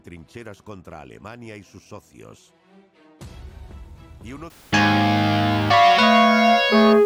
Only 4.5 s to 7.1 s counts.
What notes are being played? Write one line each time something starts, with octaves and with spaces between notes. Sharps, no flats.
D#2 G#2 G#5
F#4 C#5 D5 F5 B5
A3 B4 C#5 D#5
A3 G#4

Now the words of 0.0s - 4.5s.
trincheras contra Alemania y sus socios. Y uno